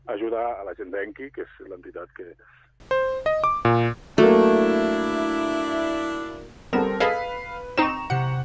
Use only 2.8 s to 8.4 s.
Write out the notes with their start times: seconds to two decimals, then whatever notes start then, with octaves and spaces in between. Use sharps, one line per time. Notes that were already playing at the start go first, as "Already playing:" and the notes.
2.91 C5
3.26 D#5
3.44 D6
3.65 A#2
4.18 F#3 A3 A#3 D4 E4
6.73 G3 B3 C4 A4 A#4 E7
7.00 G#4 A4 B4 D#5 F5 B6
7.78 C4 D#4 A#5 C#6 E7
8.10 C3 G4 F#5 C#7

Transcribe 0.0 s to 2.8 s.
ajudar a la gent d'Enki, que és l'entitat que,